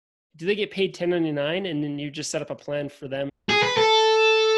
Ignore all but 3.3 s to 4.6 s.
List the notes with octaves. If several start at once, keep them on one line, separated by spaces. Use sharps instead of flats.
G#4
B4
A4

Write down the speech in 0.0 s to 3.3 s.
do they get paid 1099 and then you just set up a plan for them